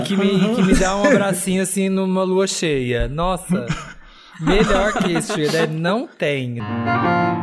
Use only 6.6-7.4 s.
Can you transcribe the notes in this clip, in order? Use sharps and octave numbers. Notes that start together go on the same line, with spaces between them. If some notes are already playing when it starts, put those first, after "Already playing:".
Already playing: G#2
A#2
C#3 F4
G4
F3 F4
E3